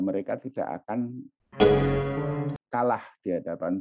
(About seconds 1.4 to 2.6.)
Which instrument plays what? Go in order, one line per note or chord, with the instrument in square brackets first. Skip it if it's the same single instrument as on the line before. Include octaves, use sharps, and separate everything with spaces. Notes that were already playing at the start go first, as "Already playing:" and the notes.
[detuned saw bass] F#1 [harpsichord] G#2 G#4 B4 [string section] C#3
[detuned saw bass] D3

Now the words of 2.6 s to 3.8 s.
kalah di hadapan